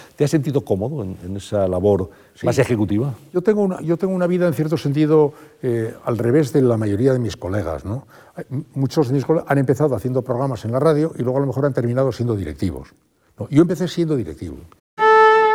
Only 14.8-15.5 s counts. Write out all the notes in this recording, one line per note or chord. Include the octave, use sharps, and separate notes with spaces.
A4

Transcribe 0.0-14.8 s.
¿Te has sentido cómodo en, esa labor más ejecutiva? Yo tengo, una, yo tengo una vida, en cierto sentido, eh, al revés de la mayoría de mis colegas. ¿no? Muchos de mis colegas han empezado haciendo programas en la radio y luego a lo mejor han terminado siendo directivos. Yo empecé siendo directivo.